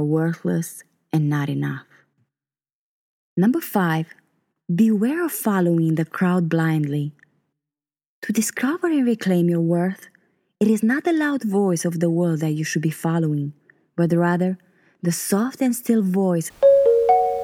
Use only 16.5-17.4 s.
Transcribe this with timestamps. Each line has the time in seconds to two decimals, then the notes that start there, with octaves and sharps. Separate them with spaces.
16.63 C#5
16.86 A#4
17.09 F#5